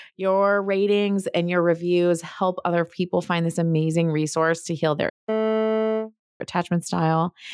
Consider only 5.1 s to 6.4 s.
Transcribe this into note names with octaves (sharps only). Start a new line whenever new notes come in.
A3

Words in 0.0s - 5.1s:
Your ratings and your reviews help other people find this amazing resource to heal their